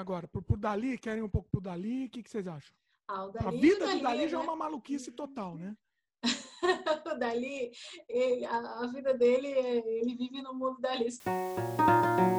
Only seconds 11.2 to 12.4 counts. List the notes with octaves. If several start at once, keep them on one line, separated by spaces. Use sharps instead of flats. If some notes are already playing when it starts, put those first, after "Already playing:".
F#3 F#4
A#2
D#4
A#2 F4
F4
F#3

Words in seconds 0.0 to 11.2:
agora? Por, por Dali? Querem um pouco por Dali? O que, que vocês acham? Ah, Dali, a vida Dali, do Dali né? já é né? uma maluquice total, né? o Dali, ele, a, a, vida dele, ele vive no mundo da Alice